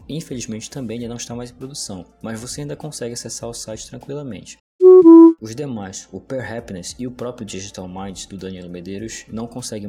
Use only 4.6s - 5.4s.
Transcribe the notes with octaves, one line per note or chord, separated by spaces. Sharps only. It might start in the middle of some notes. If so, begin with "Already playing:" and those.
F#4
E4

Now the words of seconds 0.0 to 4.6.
Infelizmente, também ele não está mais em produção, mas você ainda consegue acessar o site tranquilamente.